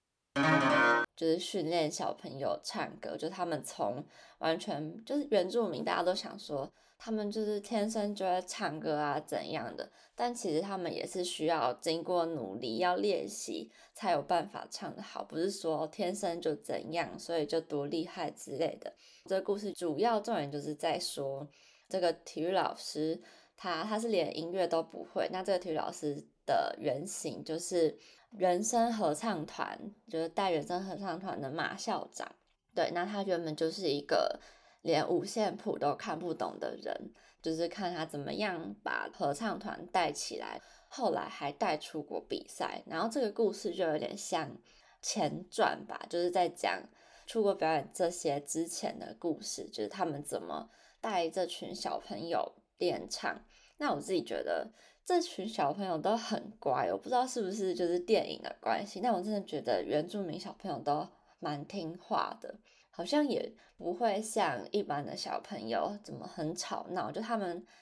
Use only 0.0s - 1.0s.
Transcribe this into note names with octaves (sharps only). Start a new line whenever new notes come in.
C#3
D#3
C#3
C3
A#2